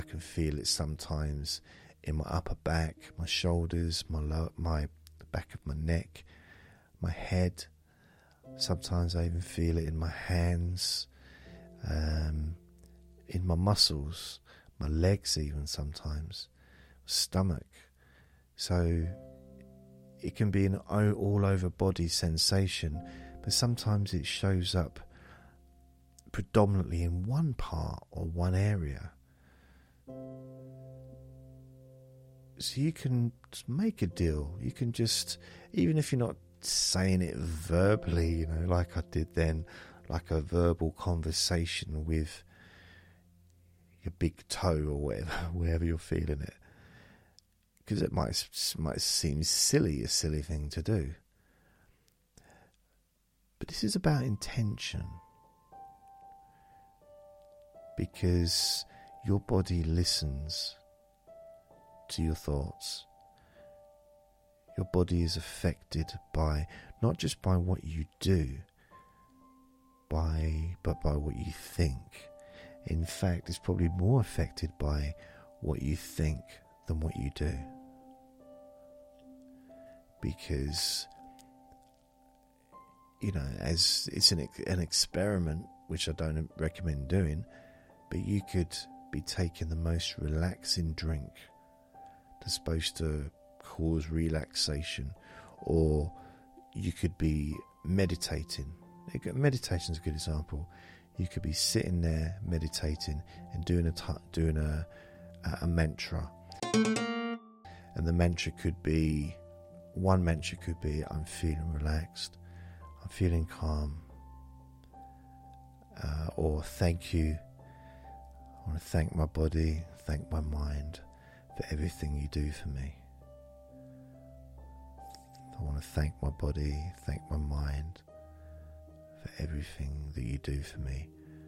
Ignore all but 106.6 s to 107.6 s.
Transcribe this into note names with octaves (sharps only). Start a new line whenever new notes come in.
F4
A3
A3
A#3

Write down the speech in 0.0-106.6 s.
I can feel it sometimes in my upper back, my shoulders, my lower, my back of my neck, my head. Sometimes I even feel it in my hands, um, in my muscles, my legs, even sometimes, stomach. So it can be an all over body sensation, but sometimes it shows up predominantly in one part or one area. So you can make a deal. You can just, even if you're not saying it verbally, you know, like I did then, like a verbal conversation with your big toe or whatever, wherever you're feeling it. Because it might might seem silly, a silly thing to do. But this is about intention. Because your body listens to your thoughts. Your body is affected by not just by what you do, by but by what you think. In fact, it's probably more affected by what you think than what you do. Because you know, as it's an an experiment, which I don't recommend doing, but you could be taking the most relaxing drink that's supposed to cause relaxation, or you could be meditating. Meditation is a good example. You could be sitting there meditating and doing a doing a, a mantra,